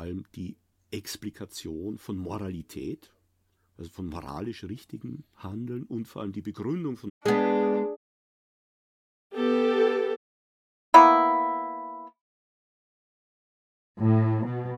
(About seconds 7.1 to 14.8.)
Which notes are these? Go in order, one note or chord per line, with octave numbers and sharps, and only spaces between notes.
G#3 B3 D4 G#4
B3 G4 A4
A#3 B3 E4
A2
B2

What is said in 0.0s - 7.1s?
allem die Explikation von Moralität, also von moralisch richtigen Handeln und vor allem die Begründung von